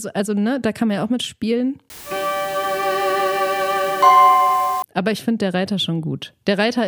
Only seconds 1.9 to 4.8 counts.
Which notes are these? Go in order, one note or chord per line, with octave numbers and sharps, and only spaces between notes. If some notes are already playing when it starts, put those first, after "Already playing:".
G4 D5
F#5 C6